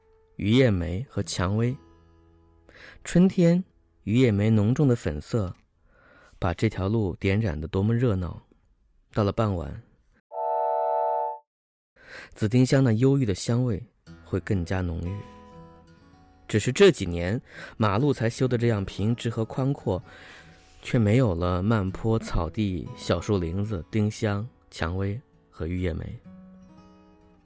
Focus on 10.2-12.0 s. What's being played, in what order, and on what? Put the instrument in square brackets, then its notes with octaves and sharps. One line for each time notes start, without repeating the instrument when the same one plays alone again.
[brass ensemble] A#4 D5 E5 F#5 A5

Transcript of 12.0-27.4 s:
紫丁香那忧郁的香味会更加浓郁。只是这几年，马路才修得这样平直和宽阔，却没有了漫坡、草地、小树林子、丁香。蔷薇和玉叶梅。